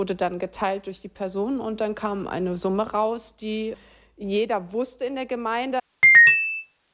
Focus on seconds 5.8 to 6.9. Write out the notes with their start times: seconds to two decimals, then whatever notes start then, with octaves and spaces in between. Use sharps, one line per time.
6.03 C7
6.15 A#6
6.27 E7